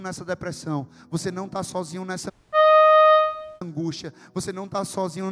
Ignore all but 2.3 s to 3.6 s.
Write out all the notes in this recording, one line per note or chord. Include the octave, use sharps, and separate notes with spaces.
D#5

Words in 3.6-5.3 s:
angústia. Você não está sozinho